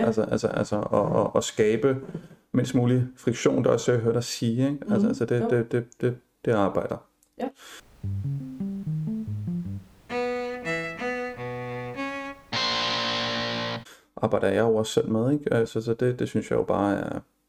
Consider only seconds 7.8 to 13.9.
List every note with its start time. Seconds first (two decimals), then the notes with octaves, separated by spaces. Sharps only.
8.03 G2
8.24 C#3
8.40 C4
8.60 G3
8.86 D#3
9.07 A3
9.27 G#2
9.47 F3
9.65 G2
10.09 B3
10.64 E3 E5
10.97 B3
11.36 B2
11.96 C#4
12.53 A#2 C5